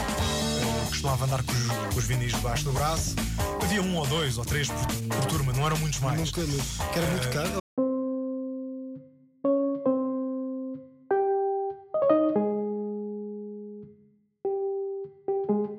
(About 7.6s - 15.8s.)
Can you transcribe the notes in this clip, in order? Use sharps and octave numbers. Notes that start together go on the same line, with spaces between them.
C4 C5
C#4 C#5
C4 C5
G4 G5
D#5
C#5
D#4 D#5
G#3 G#4
G4
G4
G#3 G#4